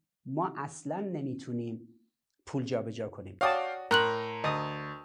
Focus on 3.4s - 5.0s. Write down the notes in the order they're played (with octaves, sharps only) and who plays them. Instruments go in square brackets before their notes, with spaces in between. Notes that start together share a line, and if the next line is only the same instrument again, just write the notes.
[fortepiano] F#4 D#6 [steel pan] C#5 D5 A5 [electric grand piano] F5 G5
[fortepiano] A2 [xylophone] A#4 F#6 F#7 [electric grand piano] A#5 C6
[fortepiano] D2 [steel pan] D#5 D#6